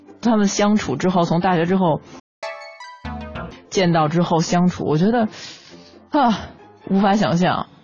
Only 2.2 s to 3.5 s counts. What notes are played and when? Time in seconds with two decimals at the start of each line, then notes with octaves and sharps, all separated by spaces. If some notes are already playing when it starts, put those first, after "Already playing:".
2.43 G#4 D5 E5 A5 C#6
2.61 C#7
2.80 B5 G6
3.04 D#2 A3 B3
3.21 D#4
3.35 B1 B2 E3 F3 A#3